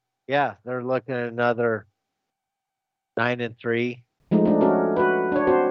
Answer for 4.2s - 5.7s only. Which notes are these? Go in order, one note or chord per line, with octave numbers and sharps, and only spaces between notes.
F3 G#3 A3 D#4
A3 D4
C#4 F#4 A#4
F#4 B4
D4 C#5
C4 F#4 C5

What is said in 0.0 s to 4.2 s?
yeah, they're looking at another nine and three,